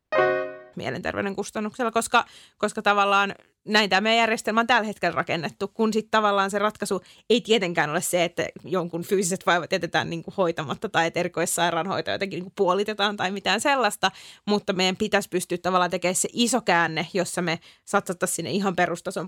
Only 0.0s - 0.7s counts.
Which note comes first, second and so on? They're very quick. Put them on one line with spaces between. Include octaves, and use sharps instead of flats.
D#5 C5 F#4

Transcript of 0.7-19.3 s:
mielenterveyden kustannuksella, koska, koska tavallaan näin tämä meidän järjestelmä on tällä hetkellä rakennettu, kun sitten tavallaan se ratkaisu ei tietenkään ole se, että jonkun fyysiset vaivat jätetään niin kuin hoitamatta tai että erikoissairaanhoito jotenkin niin kuin puolitetaan tai mitään sellaista, mutta meidän pitäisi pystyä tavallaan tekemään se iso käänne, jossa me satsattaisiin sinne ihan perustason